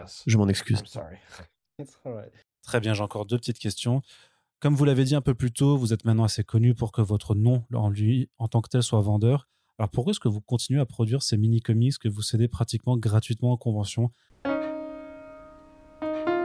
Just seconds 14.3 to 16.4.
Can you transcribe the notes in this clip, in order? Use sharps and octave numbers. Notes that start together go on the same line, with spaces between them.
C#4
D#4
D#4
F4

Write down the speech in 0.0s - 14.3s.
je m'en excuse. Très bien, j'ai encore deux petites questions. Comme vous l'avez dit un peu plus tôt, vous êtes maintenant assez connu pour que votre nom en lui, en tant que tel, soit vendeur. Alors pourquoi est-ce que vous continuez à produire ces mini-comics que vous cédez pratiquement gratuitement en convention